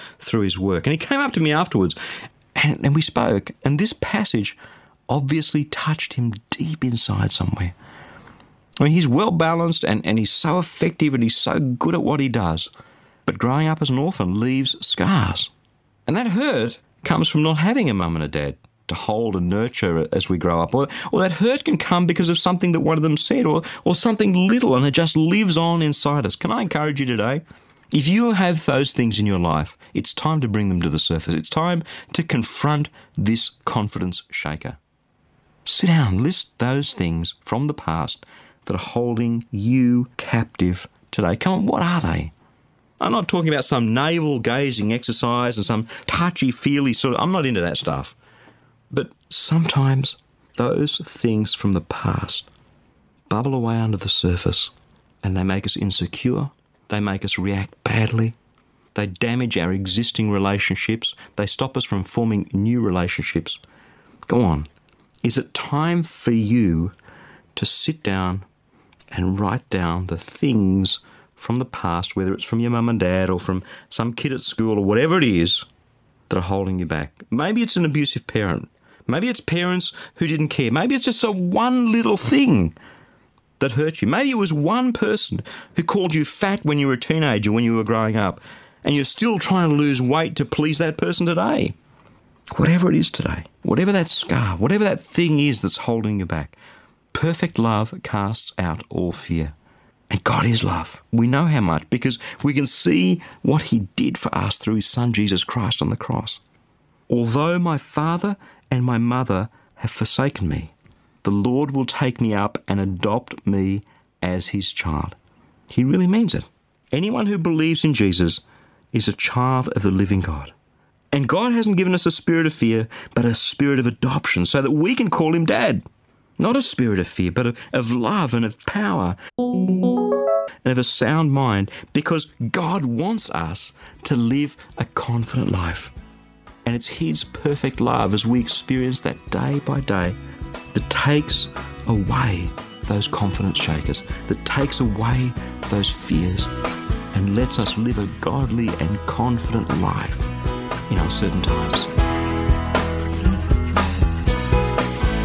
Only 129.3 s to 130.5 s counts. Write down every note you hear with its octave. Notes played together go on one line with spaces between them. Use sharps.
B3
F#3
F#3
B3
G#4
C#5
E5